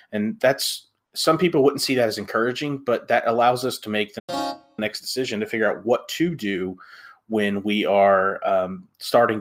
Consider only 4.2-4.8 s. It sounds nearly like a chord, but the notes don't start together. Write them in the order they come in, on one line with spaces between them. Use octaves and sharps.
F3 C#4 D#4